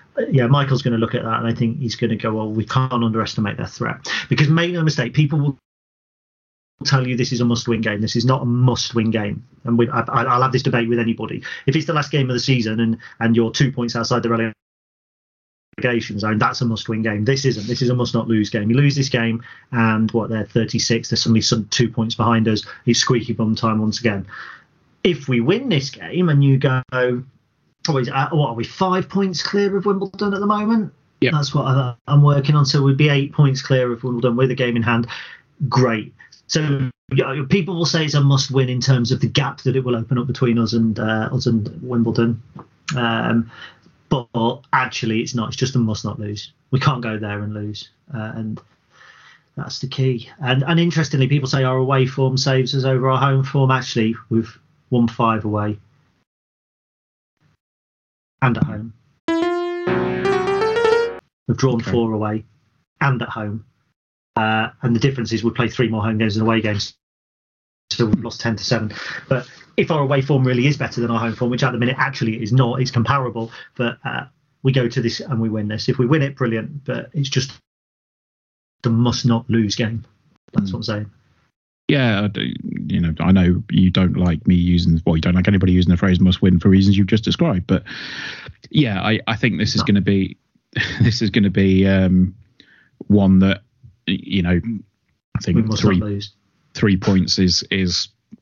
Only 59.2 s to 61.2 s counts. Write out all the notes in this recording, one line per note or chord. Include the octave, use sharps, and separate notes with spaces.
E4
F4
C#2 B2 F#3
G4
F#4
G4
A4
A#4
A4
A#4